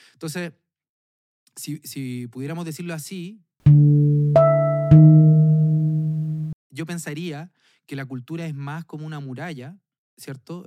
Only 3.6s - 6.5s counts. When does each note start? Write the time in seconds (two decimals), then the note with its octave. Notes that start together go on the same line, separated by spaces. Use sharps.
3.66 D3
4.36 E5
4.91 D#3